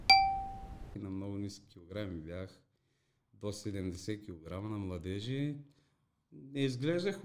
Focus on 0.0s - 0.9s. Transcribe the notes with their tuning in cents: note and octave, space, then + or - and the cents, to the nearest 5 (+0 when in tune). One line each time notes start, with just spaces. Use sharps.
G5 -10